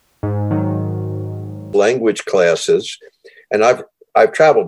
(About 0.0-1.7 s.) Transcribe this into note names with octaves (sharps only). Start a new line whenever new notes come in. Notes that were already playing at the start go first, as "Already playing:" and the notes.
G#2
D#3 F#3